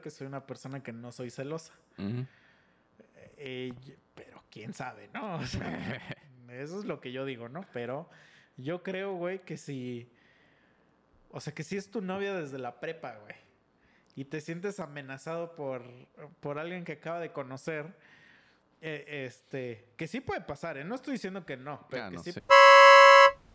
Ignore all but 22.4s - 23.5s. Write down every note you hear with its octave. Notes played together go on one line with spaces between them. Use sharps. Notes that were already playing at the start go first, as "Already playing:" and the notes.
C#5 B5 C6 E6